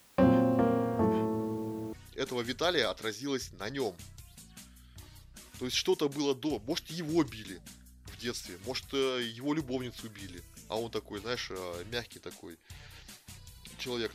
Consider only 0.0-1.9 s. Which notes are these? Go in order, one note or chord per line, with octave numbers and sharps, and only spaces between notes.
A#2 F#3 C4
A#3
A2 F#3 A3